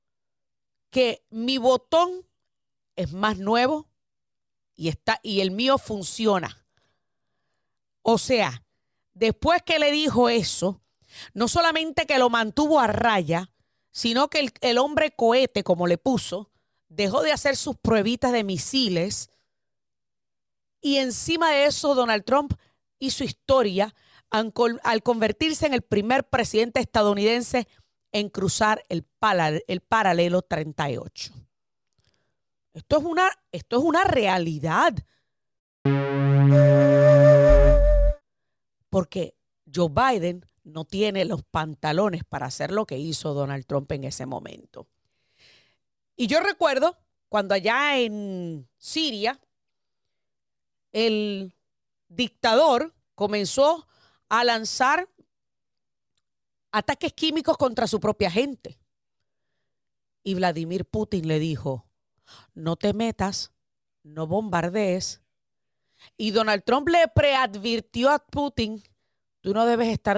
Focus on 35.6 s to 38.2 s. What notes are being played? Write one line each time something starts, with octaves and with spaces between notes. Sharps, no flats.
C#3
D5
F1